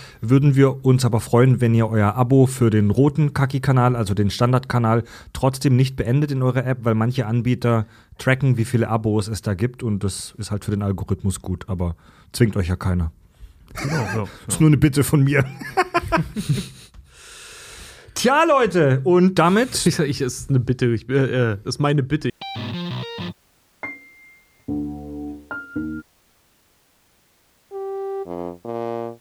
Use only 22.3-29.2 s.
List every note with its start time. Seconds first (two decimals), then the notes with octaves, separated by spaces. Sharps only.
22.42 G5
22.56 G#2 B2
22.74 F3
22.91 B1
23.03 A#4
23.18 G2 F3
23.83 C7
24.68 D2
25.51 F6
25.76 D#2
27.72 G4
28.26 F2
28.65 A#2